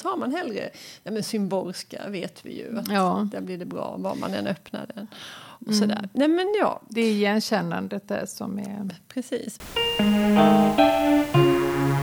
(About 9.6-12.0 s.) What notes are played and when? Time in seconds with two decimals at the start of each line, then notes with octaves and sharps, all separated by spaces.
9.76 A#4
9.99 G#3
10.36 D#3 A3
10.78 D4 E5 G5 G#5
11.34 C#3 F4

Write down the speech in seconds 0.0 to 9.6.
tar man hellre... Nej, men Symborska vet vi ju. Att ja. Där blir det bra var man än öppnar den. Och mm. sådär. Nej, men ja. Det är igenkännandet där som är... Precis,